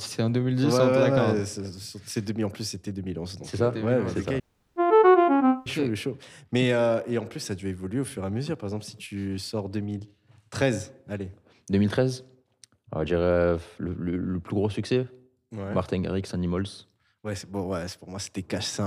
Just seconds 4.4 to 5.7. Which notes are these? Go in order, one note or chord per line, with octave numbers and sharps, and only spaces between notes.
F4
A4
F#4
F4
C#4
C4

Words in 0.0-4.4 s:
Si c'est en 2010, Ouais, on te ouais, l'accorde. ouais, c'est- c'est 2000, en plus, c'était 2011. donc. C'est ça Ouais, ouais, C'est le ça.